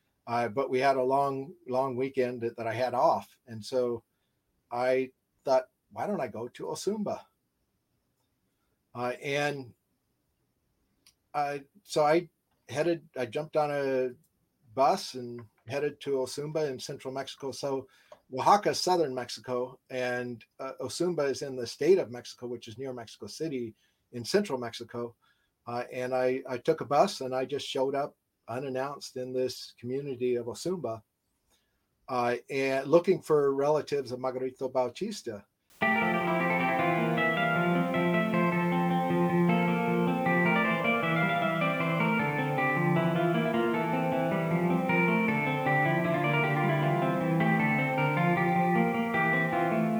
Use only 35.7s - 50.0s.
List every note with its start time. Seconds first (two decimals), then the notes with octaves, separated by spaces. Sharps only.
35.82 A3 G4
35.96 A#4
36.02 F3 A4
36.14 G4
36.21 F3
36.27 E4
36.40 C4 G4
36.50 A4
36.60 C4 G4
36.69 E4
36.79 E3 F4
36.98 A#3
37.17 E3 E5
37.37 G3 F5
37.56 F3
37.75 C4
37.94 F3 E5
38.14 A3 E5
38.33 F3 C5
38.52 F3 A4
38.72 C4
38.90 C4
39.10 F3
39.29 F3
39.49 A#3 A4
39.68 A#3
39.88 F3
40.07 C4
40.26 F3 G4
40.45 A3 A#4
40.56 D5
40.65 E3 C5
40.84 A#3 D5
41.03 E3 E5
41.16 F5
41.22 G3
41.29 F5
41.41 E3 E5
41.61 C4 D5
41.80 E3 C5
42.00 A3 A#4
42.19 D3 A4
42.38 C4
42.57 D3 G4
42.76 F3
42.96 E3 E4
43.15 E3 F4
43.34 A#3 E4
43.45 E4
43.54 A#3 F4
43.74 E3 A4
43.93 C4
44.12 E3
44.31 G3
44.51 F3
44.70 C4
44.89 F3 A#4
45.08 A3
45.28 D3 A4
45.47 C4
45.66 D3 G4
45.85 F3 E4
46.04 D3 E4
46.14 F4
46.24 A#3 D5
46.33 A#4
46.43 D3 G4
46.56 F4
46.63 G3
46.69 E4
46.82 E3 F4
47.02 C4
47.21 E3
47.40 A3 G4
47.59 D3 A4
47.79 C4
47.98 D3 A#4
48.17 F3 F4
48.36 F3 G4
48.56 F3
48.75 A#3
48.94 A#3
49.14 E3 G4
49.33 C4
49.53 E3 F4
49.71 A3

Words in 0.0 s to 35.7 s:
uh, but we had a long long weekend that, that I had off, and so I thought, why don't I go to Ozumba? Uh, and I so I headed. I jumped on a bus and headed to Ozumba in central Mexico. So Oaxaca is southern Mexico, and uh, Ozumba is in the state of Mexico, which is near Mexico City in central Mexico. Uh, and I, I took a bus and I just showed up unannounced in this community of Ozumba uh, and looking for relatives of Margarito Bautista.